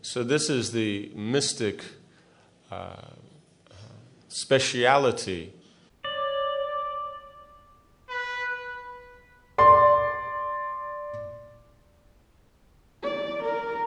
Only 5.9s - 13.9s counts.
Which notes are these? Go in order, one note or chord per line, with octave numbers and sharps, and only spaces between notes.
C#5 D5
B4
D5 C6
D5
A#4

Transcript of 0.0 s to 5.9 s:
So this is the mystic uh, speciality